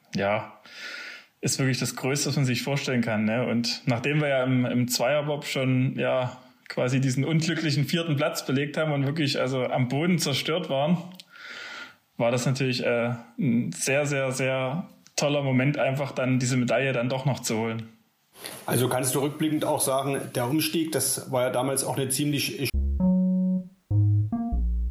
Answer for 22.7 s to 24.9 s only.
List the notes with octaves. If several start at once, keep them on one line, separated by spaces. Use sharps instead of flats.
C#2
F#3
G#2
A#3
A#1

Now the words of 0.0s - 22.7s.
ja ist wirklich das Größte, was man sich vorstellen kann. Ne? Und nachdem wir ja im, im Zweierbob schon ja quasi diesen unglücklichen vierten Platz belegt haben und wirklich also am Boden zerstört waren, war das natürlich äh, ein sehr, sehr, sehr toller Moment, einfach dann diese Medaille dann doch noch zu holen. Also kannst du rückblickend auch sagen, der Umstieg, das war ja damals auch eine ziemlich